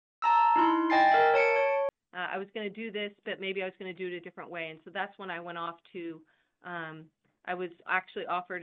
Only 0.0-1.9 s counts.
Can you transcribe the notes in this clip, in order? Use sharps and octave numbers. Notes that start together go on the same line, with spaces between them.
A5 A#5 E6
D#4 E4 C6
D#5 G5 G#5 A6 C7
A#4 E5
C#5 A5 C#7 D7
C#5